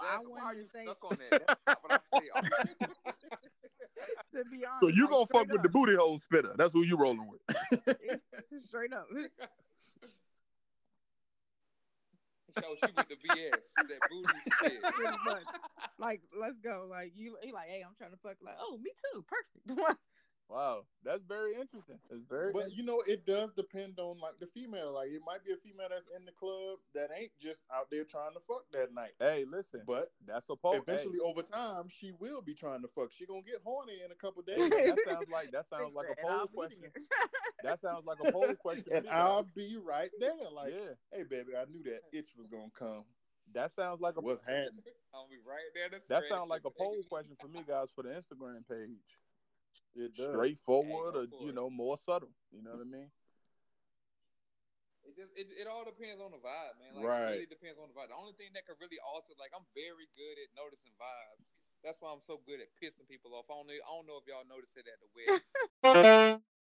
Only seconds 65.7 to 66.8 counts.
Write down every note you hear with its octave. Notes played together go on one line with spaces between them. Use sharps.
C4
F3
A3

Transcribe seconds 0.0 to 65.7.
I That's why want you to say stuck on that. That's not what I say. to be honest. So you like, gonna fuck straight with the booty hole spitter? That's who you rolling with. straight up. Show she with the BS. That booty shit. Like, let's go. Like you, he like, hey, I'm trying to fuck. Like, oh, me too. Perfect. Wow, that's very interesting. That's very. But you know, it does depend on like the female. Like it might be a female that's in the club that ain't just out there trying to fuck that night. hey, listen, But that's a poll. eventually over time she will be trying to fuck. She gonna get horny in a couple days. That sounds like that sounds like a poll question. That sounds like a poll question. and I'll guys. be right there. Like, yeah, hey baby, I knew that itch was gonna come. that sounds like a What's happening? I'll be right there. to that sounds like a poll question for me, guys, for the Instagram page. It does. Straightforward Hey, or you know more subtle. You know what I mean? It just it, it all depends on the vibe, man. Like Right. it really depends on the vibe. The only thing that could really alter, like I'm very good at noticing vibes. That's why I'm so good at pissing people off. I don't know, I don't know if y'all noticed it at the wedding,